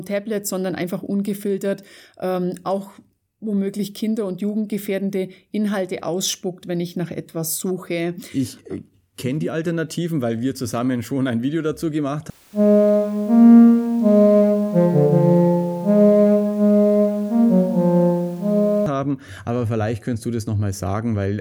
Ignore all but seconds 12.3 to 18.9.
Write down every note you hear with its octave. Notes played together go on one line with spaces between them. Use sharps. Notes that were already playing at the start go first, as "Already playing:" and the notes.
G#3
A#3
G#3
F3
D3
F3
G#3
G#3
A#3
F#3
F3
G#3